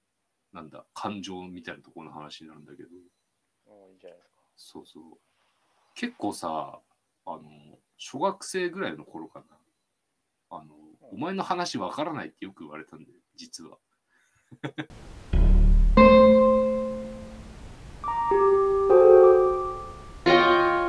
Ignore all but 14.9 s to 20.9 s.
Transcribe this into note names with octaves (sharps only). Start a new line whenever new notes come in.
D1
A3 C5
A#5 D6
G4
F#4 G#4 A4 C5 G5
D6
F4 C#5 D#5 G5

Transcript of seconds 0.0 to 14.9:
なんだ、感情みたいなところの話になるんだけど、いいじゃないですか。そうそう。結構さ、あの、小学生ぐらいの頃かな。あの、お前の話わからないってよく言われたんだよ、実は。